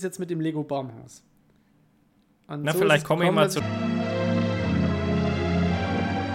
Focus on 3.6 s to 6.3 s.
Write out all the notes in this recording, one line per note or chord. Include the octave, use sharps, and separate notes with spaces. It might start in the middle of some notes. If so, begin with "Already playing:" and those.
Already playing: G#2 F3 A#3 E5
C5
F2 C#3 F3 G#3 E5
F5
G2 E3 G3 A#3 C#4 G5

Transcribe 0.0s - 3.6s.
jetzt mit dem Lego Baumhaus. Und Na, so vielleicht komme ich mal zu